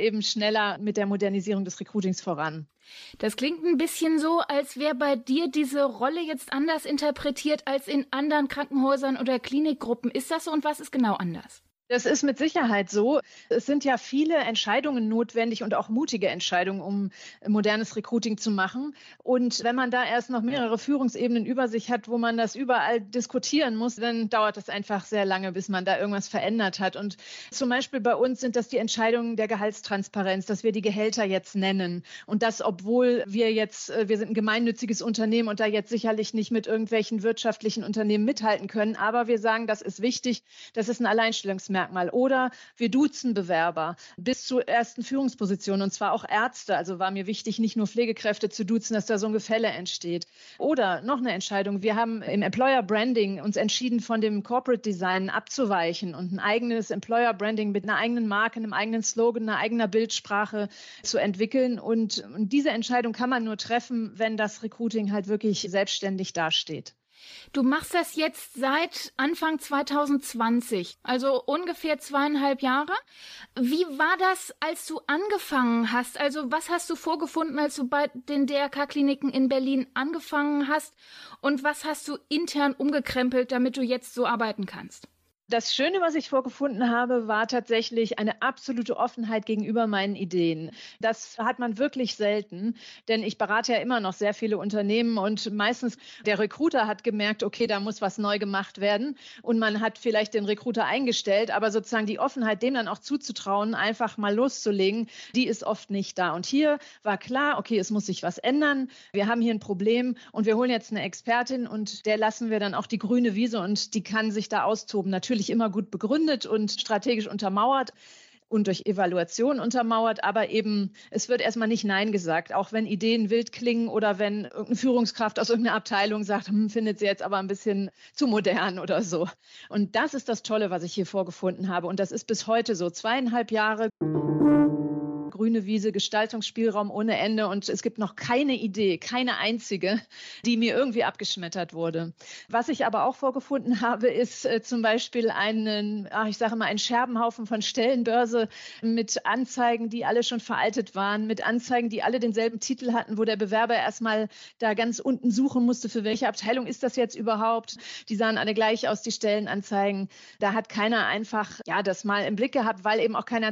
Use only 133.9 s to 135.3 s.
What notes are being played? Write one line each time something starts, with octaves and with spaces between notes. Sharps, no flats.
D#3
D3
D#3
D3 D4
D#3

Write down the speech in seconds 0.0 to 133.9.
eben schneller mit der Modernisierung des Recruitings voran. Das klingt ein bisschen so, als wäre bei dir diese Rolle jetzt anders interpretiert als in anderen Krankenhäusern oder Klinikgruppen. Ist das so und was ist genau anders? Das ist mit Sicherheit so. Es sind ja viele Entscheidungen notwendig und auch mutige Entscheidungen, um modernes Recruiting zu machen. Und wenn man da erst noch mehrere Führungsebenen über sich hat, wo man das überall diskutieren muss, dann dauert es einfach sehr lange, bis man da irgendwas verändert hat. Und zum Beispiel bei uns sind das die Entscheidungen der Gehaltstransparenz, dass wir die Gehälter jetzt nennen. Und das, obwohl wir jetzt, äh, wir sind ein gemeinnütziges Unternehmen und da jetzt sicherlich nicht mit irgendwelchen wirtschaftlichen Unternehmen mithalten können. Aber wir sagen, das ist wichtig. Das ist ein Alleinstellungsmerkmal. Qualitätsmerkmal. Oder wir duzen Bewerber bis zur ersten Führungsposition und zwar auch Ärzte. Also war mir wichtig, nicht nur Pflegekräfte zu duzen, dass da so ein Gefälle entsteht. Oder noch eine Entscheidung. Wir haben im Employer Branding uns entschieden, von dem Corporate Design abzuweichen und ein eigenes Employer Branding mit einer eigenen Marke, einem eigenen Slogan, einer eigenen Bildsprache zu entwickeln. Und, und diese Entscheidung kann man nur treffen, wenn das Recruiting halt wirklich selbstständig dasteht. Du machst das jetzt seit Anfang 2020, also ungefähr zweieinhalb Jahre. Wie war das, als du angefangen hast? Also was hast du vorgefunden, als du bei den DRK-Kliniken in Berlin angefangen hast? Und was hast du intern umgekrempelt, damit du jetzt so arbeiten kannst? Das Schöne, was ich vorgefunden habe, war tatsächlich eine absolute Offenheit gegenüber meinen Ideen. Das hat man wirklich selten, denn ich berate ja immer noch sehr viele Unternehmen und meistens der Recruiter hat gemerkt, okay, da muss was neu gemacht werden und man hat vielleicht den Recruiter eingestellt, aber sozusagen die Offenheit, dem dann auch zuzutrauen, einfach mal loszulegen, die ist oft nicht da. Und hier war klar, okay, es muss sich was ändern. Wir haben hier ein Problem und wir holen jetzt eine Expertin und der lassen wir dann auch die grüne Wiese und die kann sich da austoben. Natürlich natürlich immer gut begründet und strategisch untermauert und durch Evaluation untermauert, aber eben, es wird erstmal nicht Nein gesagt, auch wenn Ideen wild klingen oder wenn irgendeine Führungskraft aus irgendeiner Abteilung sagt, hm, findet sie jetzt aber ein bisschen zu modern oder so. Und das ist das Tolle, was ich hier vorgefunden habe. Und das ist bis heute so. Zweieinhalb Jahre